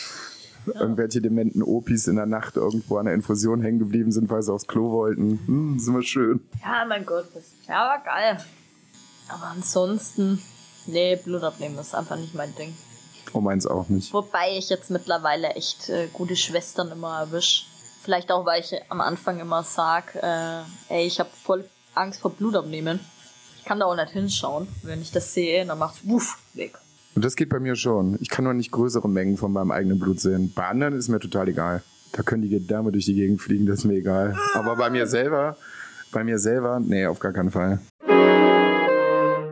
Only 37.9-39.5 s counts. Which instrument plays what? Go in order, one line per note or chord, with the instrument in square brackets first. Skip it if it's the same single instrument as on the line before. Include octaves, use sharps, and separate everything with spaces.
[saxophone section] F#2 E3 G#4 [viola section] F#3 C#4 D#4
[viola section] D#3 [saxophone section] C5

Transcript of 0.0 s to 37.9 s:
Irgendwelche dementen Opis in der Nacht irgendwo an der Infusion hängen geblieben sind, weil sie aufs Klo wollten. Hm, ist immer schön. Ja, mein Gott. das- Ja, war geil. Aber ansonsten, nee, Blut abnehmen ist einfach nicht mein Ding. Oh, meins auch nicht. Wobei ich jetzt mittlerweile echt äh, gute Schwestern immer erwisch. Vielleicht auch, weil ich am Anfang immer sag, äh, ey, ich habe voll Angst vor Blutabnehmen. Ich kann da auch nicht hinschauen. Wenn ich das sehe, dann macht's wuff, weg. Und das geht bei mir schon. Ich kann nur nicht größere Mengen von meinem eigenen Blut sehen. Bei anderen ist mir total egal. Da können die Gedärme durch die Gegend fliegen, das ist mir egal. Aber bei mir selber, bei mir selber, nee, auf gar keinen Fall.